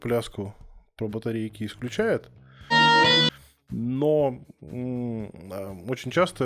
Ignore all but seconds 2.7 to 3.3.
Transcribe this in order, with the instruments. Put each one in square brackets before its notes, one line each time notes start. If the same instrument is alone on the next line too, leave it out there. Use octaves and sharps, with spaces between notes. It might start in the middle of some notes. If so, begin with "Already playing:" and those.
Already playing: [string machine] D#3 A#3 C#4 E4 [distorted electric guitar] A#4
[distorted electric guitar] B4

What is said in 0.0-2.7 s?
пляску про батарейки исключает,